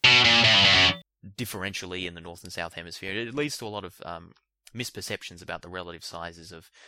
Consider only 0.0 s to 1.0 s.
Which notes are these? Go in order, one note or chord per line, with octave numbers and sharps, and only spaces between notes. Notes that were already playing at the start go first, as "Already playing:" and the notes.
B2
A#2
A2
G2
G2
F#2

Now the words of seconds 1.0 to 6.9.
differentially in the north and south hemisphere. It leads to a lot of um, misperceptions about the relative sizes of